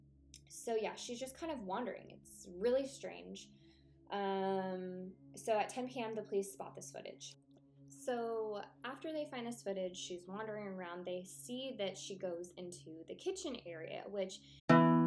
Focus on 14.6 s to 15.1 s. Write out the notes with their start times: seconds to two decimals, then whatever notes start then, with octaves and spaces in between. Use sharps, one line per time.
14.69 E3 B3